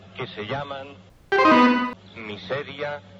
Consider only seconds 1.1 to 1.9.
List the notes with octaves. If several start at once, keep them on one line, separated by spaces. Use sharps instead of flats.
G4
C5
D#4
B3